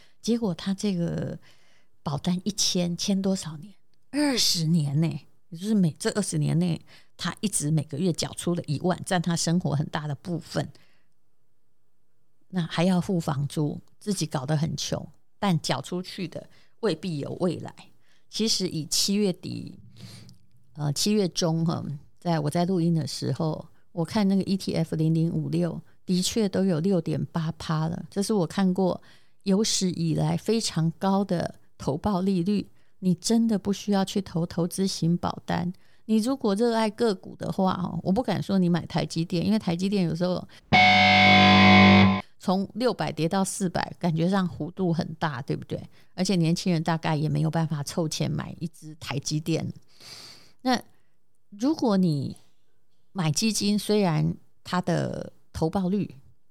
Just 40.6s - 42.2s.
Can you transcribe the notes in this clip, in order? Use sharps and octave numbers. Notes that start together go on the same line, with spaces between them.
G2 F#5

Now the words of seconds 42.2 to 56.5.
从六百跌到四百，感觉上幅度很大，对不对？而且年轻人大概也没有办法凑钱买一只台积电。那如果你买基金，虽然它的投报率，